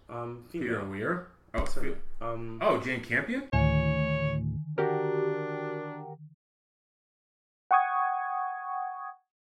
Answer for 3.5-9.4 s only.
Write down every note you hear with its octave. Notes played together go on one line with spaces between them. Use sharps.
D2 A2 D3 D#3 C#5 G#5
D4 F#4 G4 A#4
F#5 G5 C#6 D#6 G#6